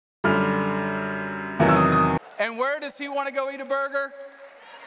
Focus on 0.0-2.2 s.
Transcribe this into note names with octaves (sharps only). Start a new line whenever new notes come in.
F#2 D3 G3 F6
E2 C3 D#3 F#3
E6
D#6
D#6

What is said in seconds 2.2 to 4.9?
And where does he want to go eat a burger?